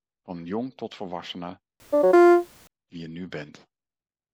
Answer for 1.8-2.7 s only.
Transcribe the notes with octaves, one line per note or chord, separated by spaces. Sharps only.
D4
F#3
F4